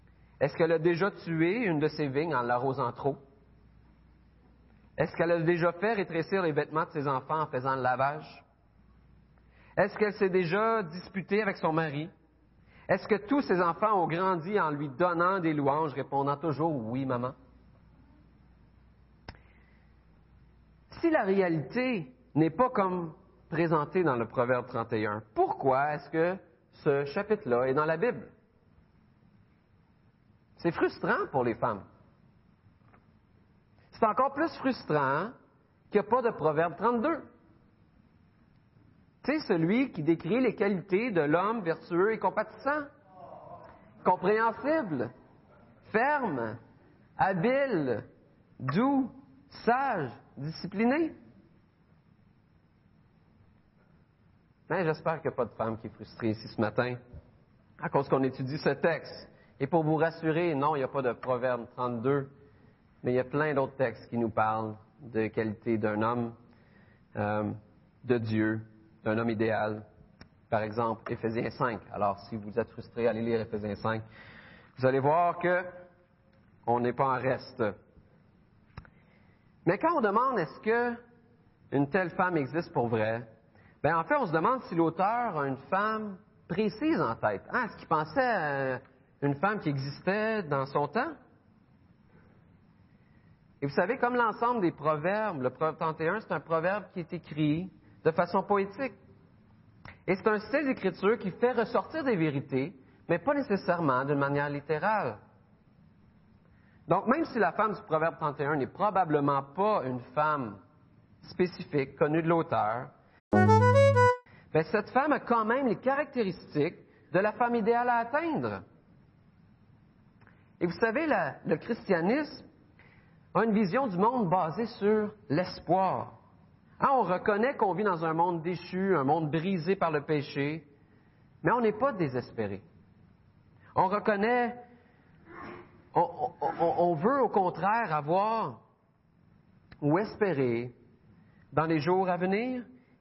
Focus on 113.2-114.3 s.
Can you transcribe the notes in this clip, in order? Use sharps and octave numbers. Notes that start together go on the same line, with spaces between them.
G#2 F#4
A4
B4
C#5
B4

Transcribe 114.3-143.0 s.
ben, cette femme a quand même les caractéristiques de la femme idéale à atteindre. Et vous savez, le christianisme a une vision du monde basée sur l'espoir. Hein, on reconnaît qu'on vit dans un monde déchu, un monde brisé par le péché, mais on n'est pas désespéré. On reconnaît, on, veut au contraire avoir ou espérer dans les jours à venir